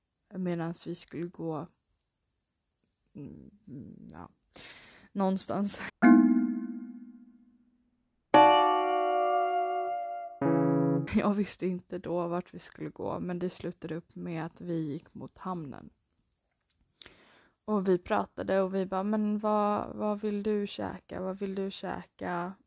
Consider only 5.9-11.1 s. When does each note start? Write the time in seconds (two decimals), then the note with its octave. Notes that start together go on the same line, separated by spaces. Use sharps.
6.02 G#3 A#3 B3 D#4 E4
8.34 D#4 F#4 D5 F5
10.42 C#3 E3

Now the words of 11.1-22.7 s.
Jag visste inte då vart vi skulle gå men det slutade upp med att vi gick mot hamnen. Och vi pratade och vi bara, men vad, vad vill du käka? Vad vill du käka?